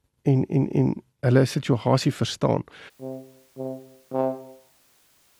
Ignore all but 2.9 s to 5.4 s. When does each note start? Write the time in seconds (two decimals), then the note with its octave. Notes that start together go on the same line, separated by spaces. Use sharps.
3.01 C3
3.57 C3
4.12 C3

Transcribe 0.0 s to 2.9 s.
en en en hulle situasie verstaan.